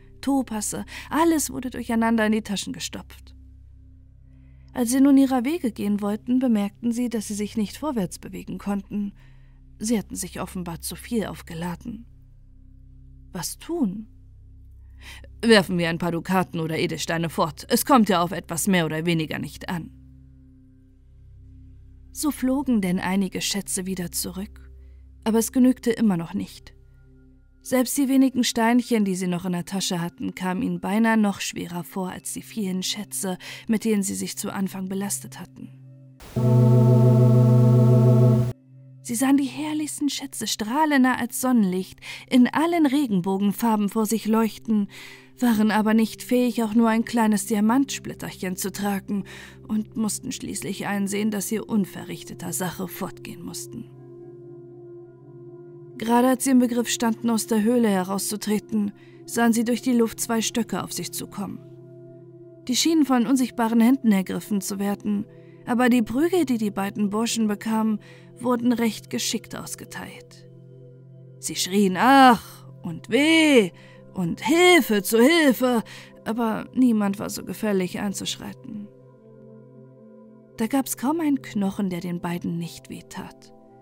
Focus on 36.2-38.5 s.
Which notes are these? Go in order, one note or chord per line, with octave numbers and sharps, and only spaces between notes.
B2 A3